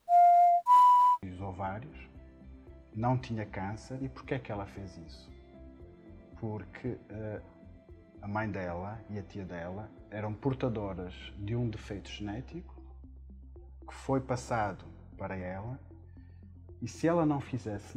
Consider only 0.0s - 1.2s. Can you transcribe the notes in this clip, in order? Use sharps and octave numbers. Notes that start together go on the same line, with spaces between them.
F5
B5